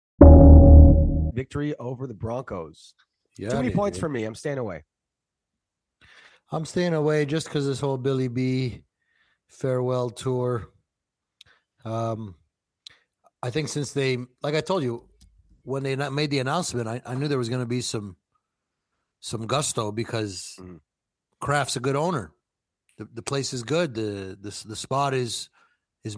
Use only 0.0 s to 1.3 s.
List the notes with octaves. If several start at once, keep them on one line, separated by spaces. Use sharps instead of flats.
D1 D#2 C#4